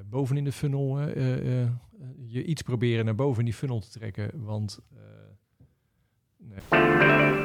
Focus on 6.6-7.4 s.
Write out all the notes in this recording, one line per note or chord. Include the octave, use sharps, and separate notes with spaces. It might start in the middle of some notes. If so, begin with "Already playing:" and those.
E2 D3 F3 A3
D2 D3 G3 C4 D5
E5
D5